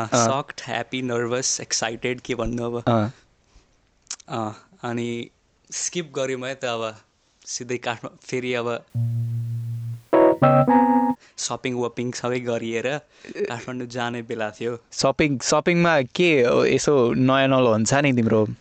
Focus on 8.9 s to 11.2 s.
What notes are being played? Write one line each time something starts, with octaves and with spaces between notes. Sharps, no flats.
A#2
E4 F#4 B4 C#5 D#5 A#5
C#3 B3 C#5 D#5 G5 E6
B3 C4 G#5 A#5